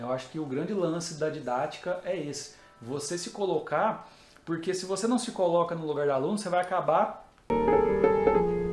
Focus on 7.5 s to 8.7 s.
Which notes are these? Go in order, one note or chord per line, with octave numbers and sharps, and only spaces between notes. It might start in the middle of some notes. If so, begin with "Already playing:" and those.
Already playing: D#2 G3 A4 A#4
G#4
A4
G3
A4
A4
F3 G#4